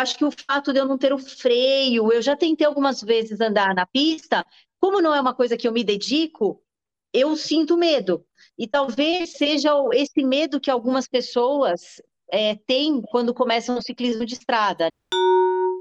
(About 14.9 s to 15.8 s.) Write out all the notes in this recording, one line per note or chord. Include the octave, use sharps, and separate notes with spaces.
F#4 A#5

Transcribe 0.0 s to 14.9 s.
acho que o fato de eu não ter o freio, eu já tentei algumas vezes andar na pista, como não é uma coisa que eu me dedico, eu sinto medo. E talvez seja esse medo que algumas pessoas é, têm quando começam o ciclismo de estrada,